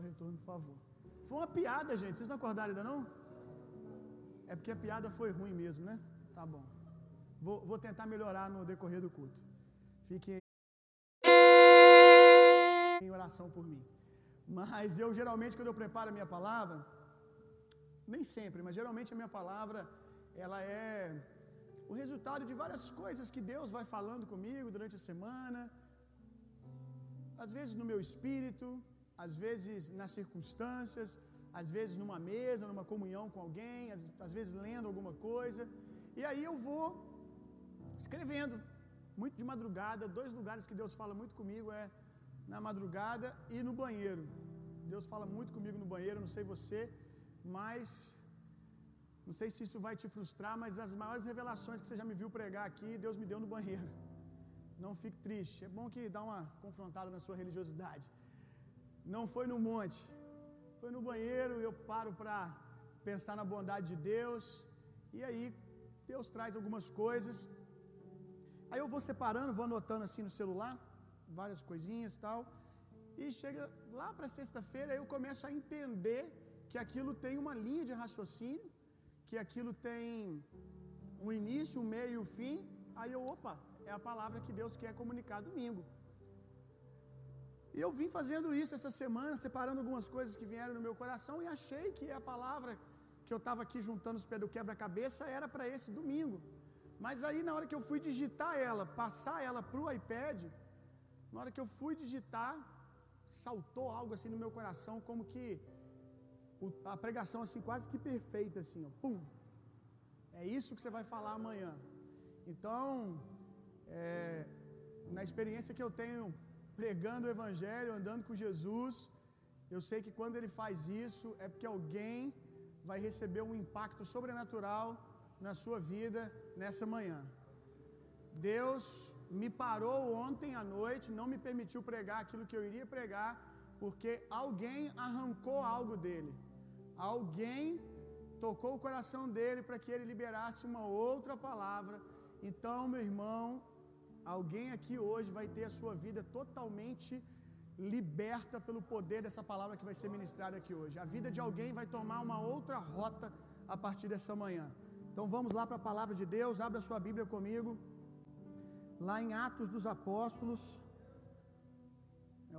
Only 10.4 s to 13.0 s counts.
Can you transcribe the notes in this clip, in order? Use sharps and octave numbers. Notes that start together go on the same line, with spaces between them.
F4 B4